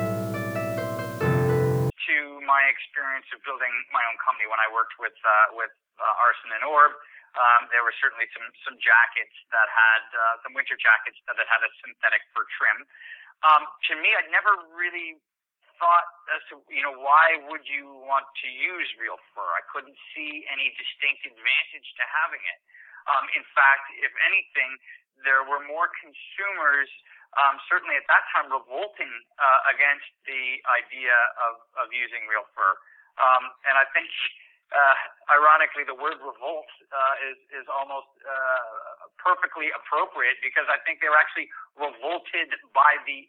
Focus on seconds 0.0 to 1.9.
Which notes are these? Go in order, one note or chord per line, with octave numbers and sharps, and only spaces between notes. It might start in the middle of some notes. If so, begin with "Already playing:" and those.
Already playing: B1 A2 G3 C4 E5
D5
E5
C5
C5
G1 F2 C3 A4
B4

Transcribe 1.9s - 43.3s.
to my experience of building my own company when I worked with uh, with uh, Arson and Orb. Um, there were certainly some some jackets that had uh, some winter jackets that had a synthetic fur trim. Um, to me, I'd never really thought as to you know why would you want to use real fur? I couldn't see any distinct advantage to having it. Um, in fact, if anything, there were more consumers, um, certainly at that time, revolting uh, against the idea of, of using real fur. Um, and I think uh, ironically, the word revolt uh, is is almost uh, perfectly appropriate because I think they were actually revolted by the